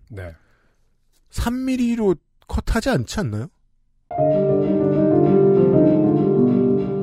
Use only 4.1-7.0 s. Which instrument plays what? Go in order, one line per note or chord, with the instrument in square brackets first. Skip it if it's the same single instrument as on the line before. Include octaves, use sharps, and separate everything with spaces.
[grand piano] F5
D3 D#5
G3
D3 D5
G3 D#4
D3 D4
G3 D#4
D3 F4
G3
C3
F3
D3 D#4
G#3
D3 F4
G3
B2
G3
D3
G3